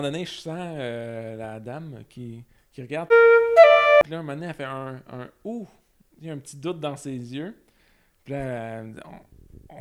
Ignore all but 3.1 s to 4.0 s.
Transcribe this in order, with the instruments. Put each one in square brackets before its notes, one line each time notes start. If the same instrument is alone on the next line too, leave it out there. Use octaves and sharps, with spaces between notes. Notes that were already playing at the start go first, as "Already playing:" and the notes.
Already playing: [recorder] A#4
E5
D5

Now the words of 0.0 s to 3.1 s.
donné, je sens euh, la dame qui, qui regarde.